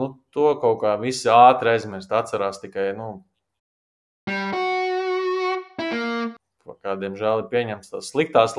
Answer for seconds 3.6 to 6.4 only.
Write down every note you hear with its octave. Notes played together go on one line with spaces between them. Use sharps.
G3
F#4
E4
A#3